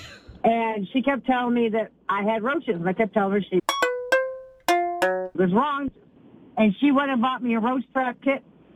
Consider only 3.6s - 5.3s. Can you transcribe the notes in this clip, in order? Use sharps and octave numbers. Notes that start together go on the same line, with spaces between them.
C#6
B4
C5
F4
F#3